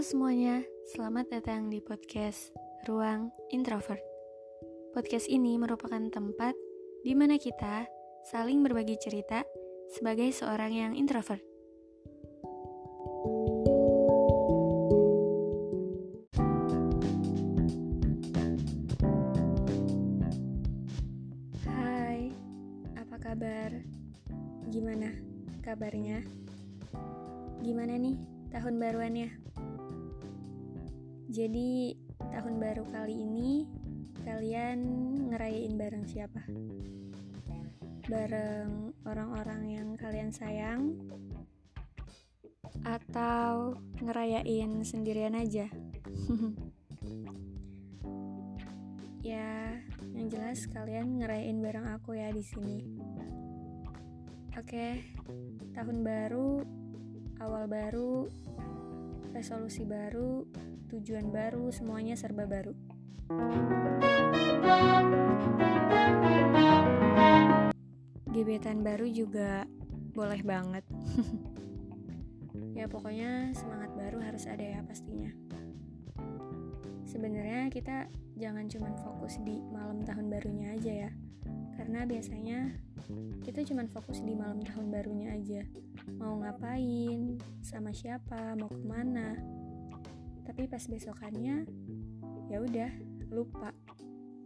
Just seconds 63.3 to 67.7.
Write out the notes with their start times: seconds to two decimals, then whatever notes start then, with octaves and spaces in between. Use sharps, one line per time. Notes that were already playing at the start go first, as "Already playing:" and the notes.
Already playing: E3
63.39 A#3
63.55 B2
63.70 F#4
63.85 C#4
64.01 A#3 C#5
64.18 D#3
64.33 E4 D#5
64.49 C#4
64.64 F#3 F#4
64.81 B2
64.96 F#4
65.12 C#4
65.27 G#3
65.43 A#2
65.59 E4 F#4
65.76 D#4
65.90 A#3 G#4
66.06 A#2
66.22 A#2 E4
66.38 C#4
66.54 D#3 D#4
66.70 F#2
66.85 B3
67.02 G#3
67.17 G#3 D#4
67.33 C#3
67.50 D#4